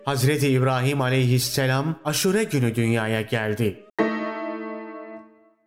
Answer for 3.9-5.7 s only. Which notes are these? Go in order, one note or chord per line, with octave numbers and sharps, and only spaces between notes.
A3 D#4 E4 A#6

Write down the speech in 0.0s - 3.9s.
Hazreti İbrahim aleyhisselam aşure günü dünyaya geldi.